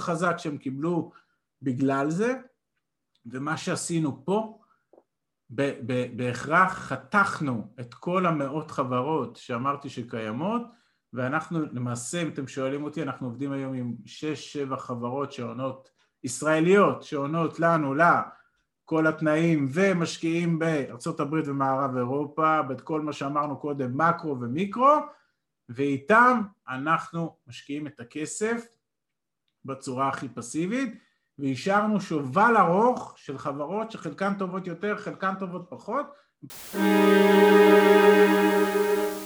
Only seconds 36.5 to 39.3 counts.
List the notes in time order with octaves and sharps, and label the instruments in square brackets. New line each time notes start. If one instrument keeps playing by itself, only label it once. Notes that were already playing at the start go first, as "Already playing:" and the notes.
[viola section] G3 D#4 G#4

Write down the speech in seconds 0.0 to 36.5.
חזק שהם קיבלו בגלל זה, ומה שעשינו פה, ב- ב- בהכרח חתכנו את כל המאות חברות שאמרתי שקיימות, ואנחנו למעשה, אם אתם שואלים אותי, אנחנו עובדים היום עם שש-שבע חברות שעונות, ישראליות, שעונות לנו, לה, כל התנאים, ומשקיעים בארצות הברית ומערב אירופה, ואת כל מה שאמרנו קודם, מקרו ומיקרו, ואיתם אנחנו משקיעים את הכסף בצורה הכי פסיבית, והשארנו שובל ארוך של חברות שחלקן טובות יותר, חלקן טובות פחות, הן